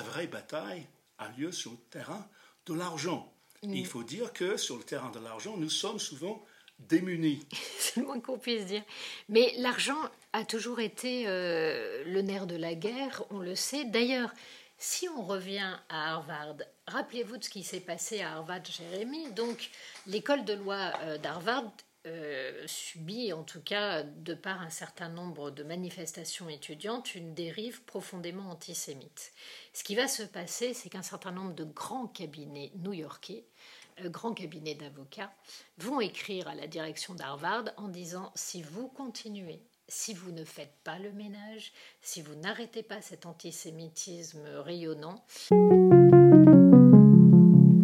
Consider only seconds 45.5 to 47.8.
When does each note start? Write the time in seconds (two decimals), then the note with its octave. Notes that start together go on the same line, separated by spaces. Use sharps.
45.51 F#3 G#4
45.71 F#3 F#4
45.91 C#3 F4
46.12 C#3 F4
46.32 F#3 D#4
46.47 D#4
46.53 F#3 C#4
46.73 C#3 B3
46.92 C#3 G#3
47.13 F3
47.33 F3
47.53 C#3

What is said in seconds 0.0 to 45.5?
vraie bataille a lieu sur le terrain de l'argent. Il faut dire que sur le terrain de l'argent, nous sommes souvent démunis. C'est le moins qu'on puisse dire. Mais l'argent a toujours été euh, le nerf de la guerre, on le sait. D'ailleurs, si on revient à Harvard, rappelez-vous de ce qui s'est passé à Harvard, Jérémy. Donc, l'école de loi euh, d'Harvard euh, subit, en tout cas, de par un certain nombre de manifestations étudiantes, une dérive profondément antisémite. Ce qui va se passer, c'est qu'un certain nombre de grands cabinets new-yorkais, euh, grands cabinets d'avocats, vont écrire à la direction d'Harvard en disant si vous continuez si vous ne faites pas le ménage, si vous n'arrêtez pas cet antisémitisme rayonnant,